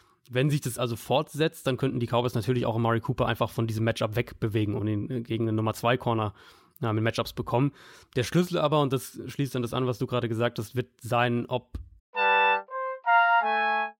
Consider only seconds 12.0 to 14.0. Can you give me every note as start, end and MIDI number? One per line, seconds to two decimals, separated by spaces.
12.16 12.55 55
12.16 12.55 71
12.16 12.55 78
12.16 12.55 81
12.70 12.93 72
13.05 13.38 77
13.05 13.38 82
13.42 13.84 57
13.42 13.84 80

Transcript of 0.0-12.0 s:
Wenn sich das also fortsetzt, dann könnten die Cowboys natürlich auch Amari Cooper einfach von diesem Matchup wegbewegen und ihn gegen einen Nummer 2 Corner ja, mit Matchups bekommen. Der Schlüssel aber, und das schließt dann das an, was du gerade gesagt hast, wird sein, ob